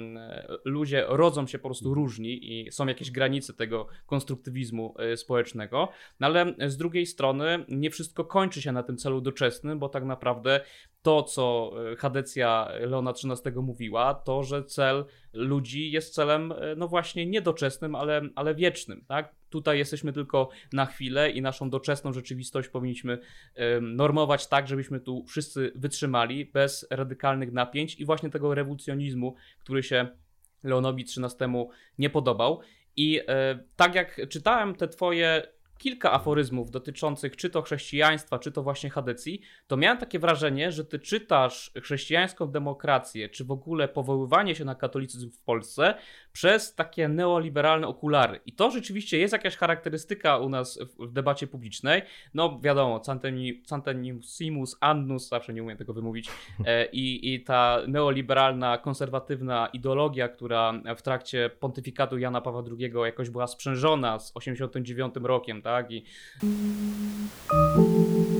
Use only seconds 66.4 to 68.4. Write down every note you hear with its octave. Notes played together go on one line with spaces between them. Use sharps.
G#3
C2 D#3 D5 D#6
E3 F3 A3 G4 A4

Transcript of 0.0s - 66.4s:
ludzie rodzą się po prostu różni i są jakieś granice tego konstruktywizmu e, społecznego. No ale z drugiej strony nie wszystko kończy się na tym celu doczesnym, bo tak naprawdę to, co e, Hadecja Leona XIII mówiła, to, że cel ludzi jest celem, e, no właśnie, niedoczesnym, ale, ale wiecznym, tak? Tutaj jesteśmy tylko na chwilę i naszą doczesną rzeczywistość powinniśmy normować tak, żebyśmy tu wszyscy wytrzymali bez radykalnych napięć i właśnie tego rewolucjonizmu, który się Leonowi XIII nie podobał. I e, tak jak czytałem te twoje kilka aforyzmów dotyczących czy to chrześcijaństwa, czy to właśnie Hadecji, to miałem takie wrażenie, że ty czytasz chrześcijańską demokrację, czy w ogóle powoływanie się na katolicyzm w Polsce przez takie neoliberalne okulary. I to rzeczywiście jest jakaś charakterystyka u nas w, debacie publicznej. No wiadomo, Centenissimus Annus, zawsze nie umiem tego wymówić, e, i, i ta neoliberalna, konserwatywna ideologia, która w trakcie pontyfikatu Jana Pawła II jakoś była sprzężona z 89 rokiem, tak, i